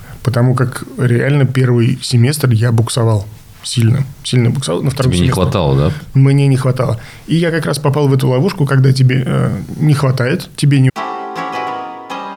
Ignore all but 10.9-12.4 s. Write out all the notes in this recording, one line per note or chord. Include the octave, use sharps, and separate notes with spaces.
A3 C4 C#4 E4 F#4 G4
C4 C#4 E4 F#4 G4 C#5
E4 F#4 G#4 B4 D#5
B3 A#4
G3 C#4 C5 C#5 D#5